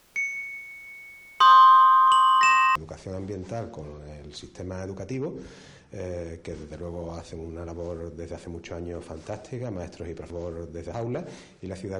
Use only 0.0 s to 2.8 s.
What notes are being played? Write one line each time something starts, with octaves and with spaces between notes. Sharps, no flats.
C#7
C6 D#6 G6
C#6 F#7
A#6 E7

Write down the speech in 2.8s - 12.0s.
educación ambiental con el sistema educativo. Eh, que desde luego hacen una labor desde hace muchos años fantástica, maestros y profesores desde aulas, y la ciudad